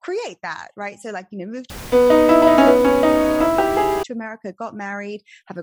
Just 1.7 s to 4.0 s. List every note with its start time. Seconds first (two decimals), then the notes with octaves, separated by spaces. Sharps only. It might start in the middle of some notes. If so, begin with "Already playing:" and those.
1.92 B3
2.10 D#4
2.29 E4
2.42 E4
2.47 D#4
2.58 C#4
2.66 B3
2.85 C#4
3.03 D#4
3.40 E4
3.58 G4
3.77 G#4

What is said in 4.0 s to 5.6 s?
to America, got married, have a